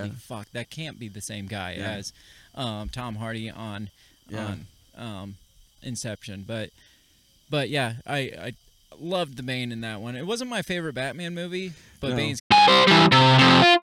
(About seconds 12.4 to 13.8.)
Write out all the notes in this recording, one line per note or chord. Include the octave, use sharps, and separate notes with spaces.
G2 G#5
G3 C5
E3 G3
C3
F2 C3
F4